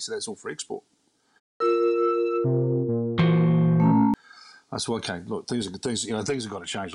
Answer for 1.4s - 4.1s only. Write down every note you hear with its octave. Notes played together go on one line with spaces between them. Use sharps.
F4 A#4 E6
C3
A#2
E3 F#4 C5
A3 C#4 A#5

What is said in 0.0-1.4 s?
He said, that's all for export.